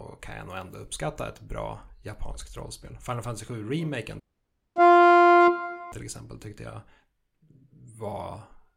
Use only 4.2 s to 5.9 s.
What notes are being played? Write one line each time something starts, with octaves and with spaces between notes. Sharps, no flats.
F4 F5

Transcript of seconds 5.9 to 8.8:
till exempel tyckte jag var